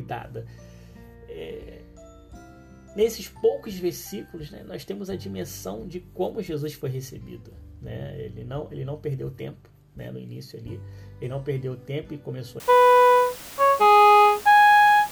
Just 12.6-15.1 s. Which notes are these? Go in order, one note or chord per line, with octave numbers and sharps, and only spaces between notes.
B4
C#5
G#4
G#5